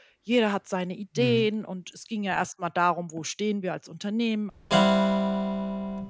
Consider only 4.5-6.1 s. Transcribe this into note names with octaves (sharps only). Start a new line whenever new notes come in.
G3 C4 E4 F5 F#5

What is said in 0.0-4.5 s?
jeder hat seine Mhm. Ideen und es ging ja erst mal darum, wo stehen wir als Unternehmen?